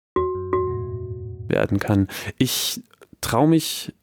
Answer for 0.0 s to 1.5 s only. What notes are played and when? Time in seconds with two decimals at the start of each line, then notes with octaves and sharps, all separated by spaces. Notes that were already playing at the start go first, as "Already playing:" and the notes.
0.16 E2 F#4
0.35 F#2
0.53 E2 G#2 F#4
0.67 B2
0.71 A2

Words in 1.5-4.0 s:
werden kann. Ich traue mich